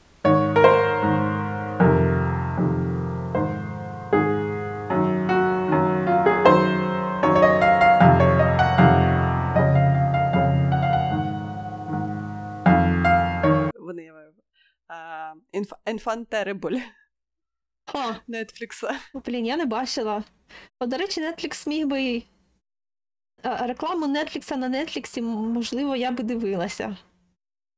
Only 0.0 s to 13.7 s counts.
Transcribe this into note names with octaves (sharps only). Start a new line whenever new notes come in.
G#2 D#3 C#5
A#4
C5
G#2 D#3
F2 C3 D#3 A#4
F2 C3 D#3
G#2 D#3 C5
G#2 D#3 G#4
F#2 D#3
F#4
F#2 D#3
F4
G#4
F#2 D#3 C5
F#2 D#3 C#5
C#5
D#5
F5
F5
F2 C3 D#3 F5
C#5
D#5
F#5
F2 C3 D#3 F5
F2 C#3 D#5
F5
F5
F5
F2 C#3 F5
F#5
F5
F#5
G#2 D#3
G#2 D#3
F2 D#3 F5
F5
D#3 C#5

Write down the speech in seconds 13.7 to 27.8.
вони інфантерибль. Нетфлікса. Блін, я не бачила. О, до речі, Netflix міг би. Рекламу Netflix на Netflix, можливо, я би дивилася.